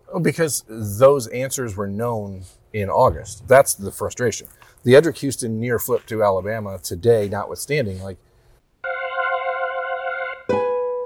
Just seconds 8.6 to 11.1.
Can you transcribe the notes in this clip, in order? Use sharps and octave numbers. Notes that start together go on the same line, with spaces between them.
C5 F5 F#5
B4 G#5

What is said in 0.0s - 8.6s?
Well, because those answers were known in August. That's the frustration. The Eddrick Houston near flip to Alabama today, notwithstanding, like